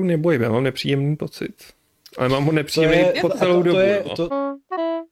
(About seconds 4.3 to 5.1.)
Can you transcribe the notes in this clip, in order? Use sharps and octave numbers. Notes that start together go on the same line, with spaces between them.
C#4
F#4
E4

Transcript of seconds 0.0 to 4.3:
nebojím, já mám nepříjemný pocit. Ale mám ho To nepříjemný je, po to, celou to, dobu. to, je, no. to,